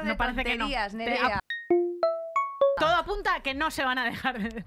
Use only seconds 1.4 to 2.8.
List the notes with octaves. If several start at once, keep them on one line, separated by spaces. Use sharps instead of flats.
A#6
F4
E5
C#6
C#5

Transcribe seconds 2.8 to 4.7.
todo apunta a que no se van a dejar de decir.